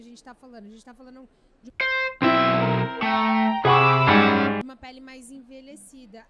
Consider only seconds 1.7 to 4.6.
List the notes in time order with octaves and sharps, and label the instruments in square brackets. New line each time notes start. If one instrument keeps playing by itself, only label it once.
[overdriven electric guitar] C5
[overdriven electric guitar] B1 E5 [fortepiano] C4 E4
[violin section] A#4
[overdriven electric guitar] A3 [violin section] G5 A#5
[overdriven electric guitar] C3 [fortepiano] G#4 F#5 C#6 [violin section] B5 D6 E6
[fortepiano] G#2 G3 G#3 [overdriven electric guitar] C#4 F#5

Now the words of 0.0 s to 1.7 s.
a gente está falando? A gente está falando de